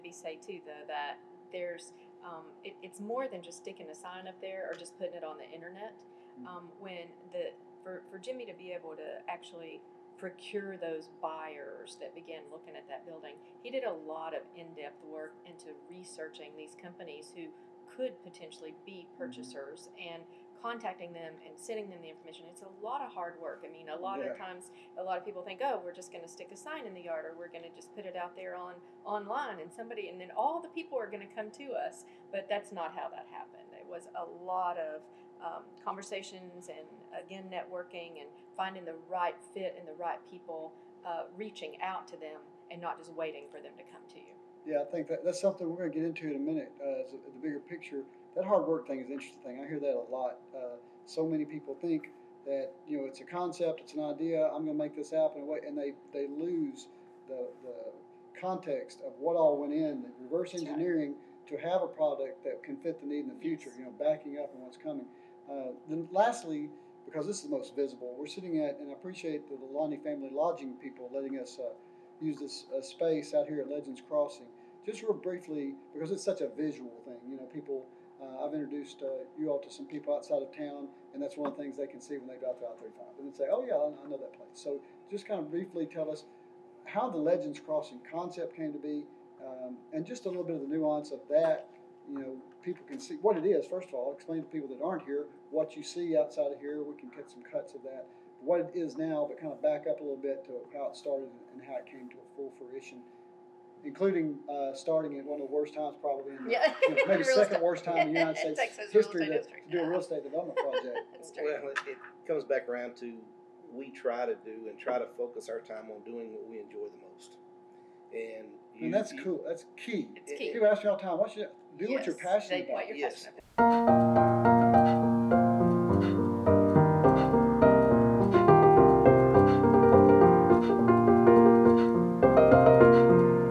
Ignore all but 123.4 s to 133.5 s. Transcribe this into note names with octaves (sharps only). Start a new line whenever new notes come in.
A#3 F5 A#5
A#2 D#5 G5
A#2 D#5 G5
A#3 F5 A#5
F5
A#2 D#5 G5
A#3
A#2 C5 F5
F3
G2
A#3
G2 A#4 D#5
D#3
C2 G4 C5
A#3
C2 A#4 D#5
A#2
G3
F4
D#3 G4
G4
C2 F4 A#4
C3 G4 C5
G2 G4 C5
A#3
G4
A#4
G2 G4 C5
A#4
F3 G4
A#3 F4
G4
A#2
F4
A#2 G4
F4 A#4
A#3
G4
A#3 F4 A#4
F3
C2 G4 C5
A#4 D#5
C3 C5 F5
A#4 D#5
A#3 F4 A#4
F3